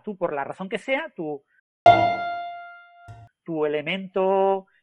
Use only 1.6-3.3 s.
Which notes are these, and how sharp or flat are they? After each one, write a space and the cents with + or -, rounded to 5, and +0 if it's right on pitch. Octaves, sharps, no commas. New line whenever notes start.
F5 -10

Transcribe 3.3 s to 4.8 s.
tu elemento